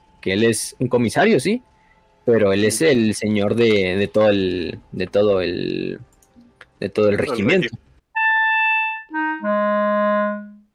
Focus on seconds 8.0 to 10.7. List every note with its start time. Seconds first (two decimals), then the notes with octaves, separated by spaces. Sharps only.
8.16 A5
9.13 D#4
9.42 G#3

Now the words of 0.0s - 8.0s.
que él es un comisario, sí, pero él es el señor de, todo el de todo el de todo el regimiento.